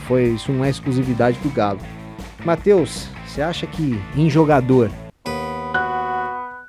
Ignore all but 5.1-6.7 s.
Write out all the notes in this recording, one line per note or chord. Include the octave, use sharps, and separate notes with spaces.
D#2 B3 B4
B3 F#4 F#6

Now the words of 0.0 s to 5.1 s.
Foi, isso não é exclusividade do Galo. Matheus, você acha que em jogador,